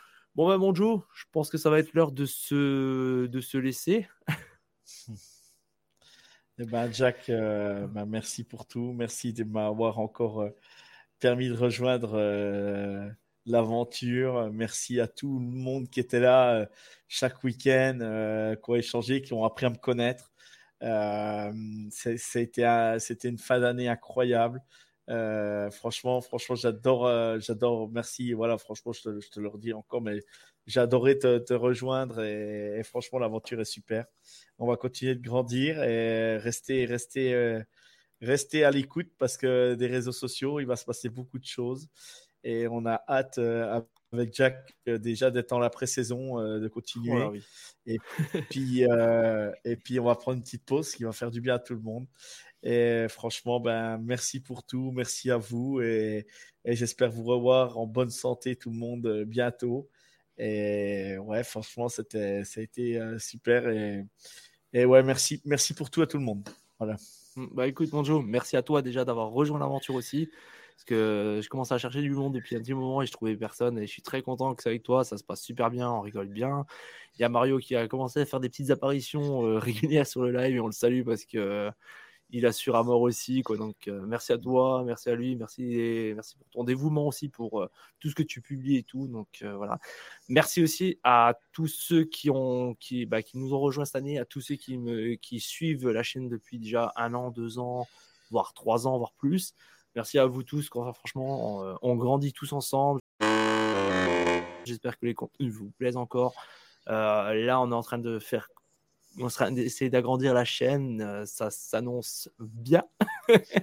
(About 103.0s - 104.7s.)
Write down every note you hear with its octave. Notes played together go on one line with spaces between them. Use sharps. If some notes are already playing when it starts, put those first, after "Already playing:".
A2
G2
F#2
F2
F2